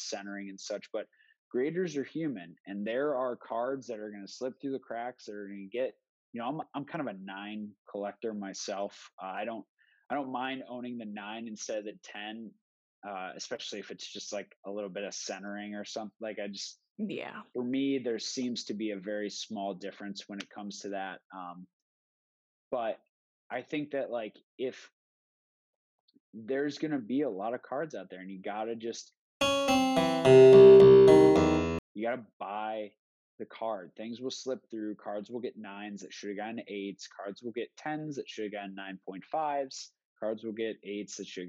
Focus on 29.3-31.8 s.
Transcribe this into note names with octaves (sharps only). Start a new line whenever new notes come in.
C#4
C4
E3
C3
C2
C2
D#3
E2